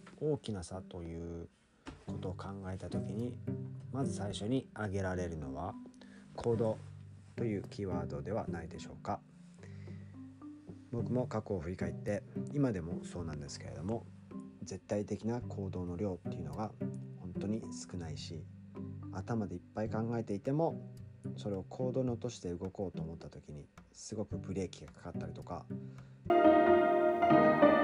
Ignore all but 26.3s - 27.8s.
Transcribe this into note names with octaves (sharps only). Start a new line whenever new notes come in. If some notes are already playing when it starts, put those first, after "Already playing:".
Already playing: D#2 G3 D#4 F4 D#5 F5
D#4 D#5
F4 F5
F5
D#2 D#3 G#3 B3 D#4 D#5
D4 D5